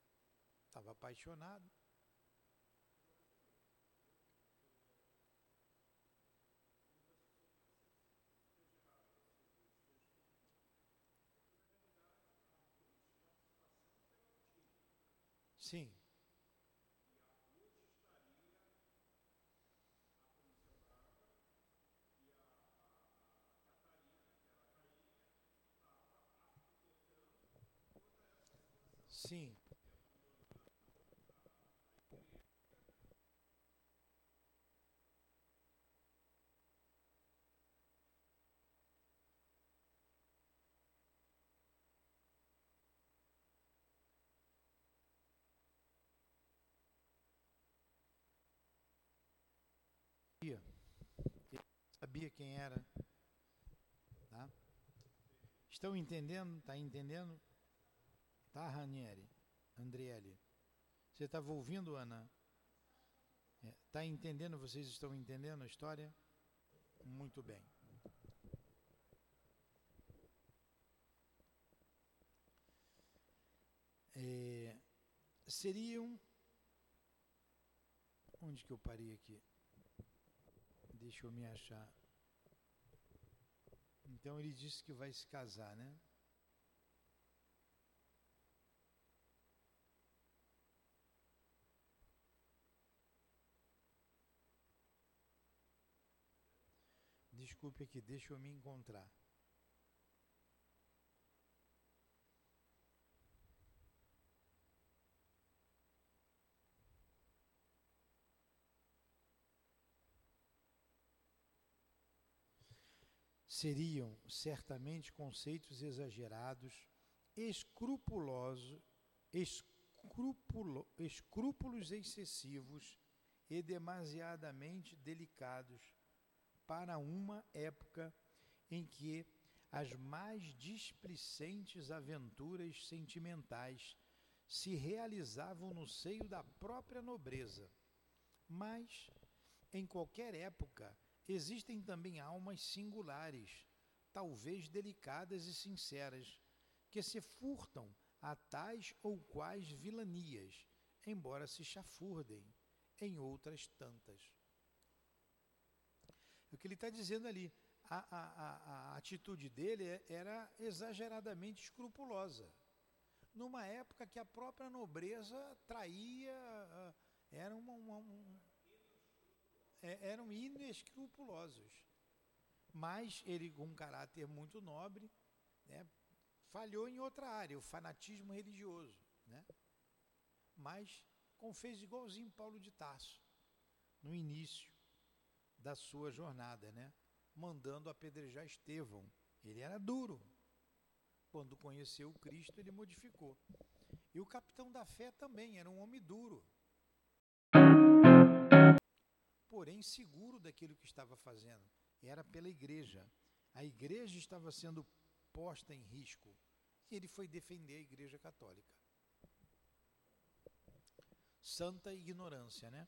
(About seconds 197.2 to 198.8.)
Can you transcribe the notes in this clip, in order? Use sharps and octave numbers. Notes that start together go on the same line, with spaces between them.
D#3 F#3 C#4 D#4
C3 F3 C4
D#3 F#3 C#4